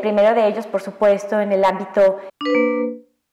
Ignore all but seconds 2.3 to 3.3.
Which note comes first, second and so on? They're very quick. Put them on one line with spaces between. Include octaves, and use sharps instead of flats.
D4 B4 C5 A#3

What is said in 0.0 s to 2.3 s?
primero de ellos, por supuesto, en el ámbito